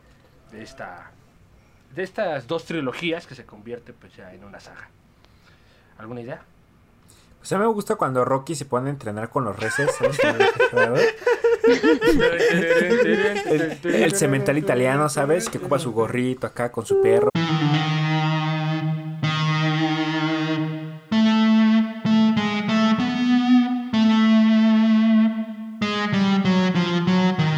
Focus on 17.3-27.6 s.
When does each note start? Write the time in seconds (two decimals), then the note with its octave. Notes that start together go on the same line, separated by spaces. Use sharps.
17.36 E3
17.48 D#3
17.61 D3
17.74 D#3
19.24 D#3
21.12 A3
22.06 A3
22.37 G#3
22.69 A3
23.00 B3
23.94 A3
25.82 G#3
26.13 G3
26.45 F#3
26.75 F3
27.07 F#3
27.39 D#3